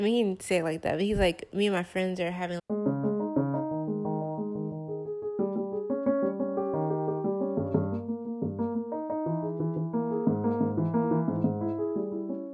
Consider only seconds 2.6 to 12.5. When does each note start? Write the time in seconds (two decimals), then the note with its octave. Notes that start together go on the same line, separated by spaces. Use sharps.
2.69 G#3
2.86 C#3
3.03 G#3
3.20 D#4
3.36 C#3
3.54 D#4
3.71 D#3
3.87 G#3
4.05 D#3
4.21 D#4
4.38 G#3
4.55 D#3
4.71 D#3
4.88 G#4
5.05 G#4
5.22 G#4
5.39 G3
5.56 G3
5.72 G#4
5.90 C#4
6.06 C#4
6.22 G3
6.40 C#4
6.57 G4
6.73 D#3
6.90 G4
7.08 G4
7.24 G3
7.41 C#4
7.57 G2
7.74 G2
7.92 A#3
8.08 A#3
8.25 A#3
8.42 G2
8.59 A#3
8.75 A#3
8.92 D#4
9.10 D#4
9.26 E3
9.43 G#4
9.60 E3
9.76 E3
9.93 A#3
10.11 G#4
10.27 G#2
10.44 A#3
10.61 G#2
10.77 E3
10.94 A#3
11.11 E3
11.28 G#2
11.44 G#2
11.61 E4
11.78 G#4
11.96 G3
12.12 E4
12.29 C#4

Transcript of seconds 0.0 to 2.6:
mean, he didn't say it like that, but he's like, me and my friends are having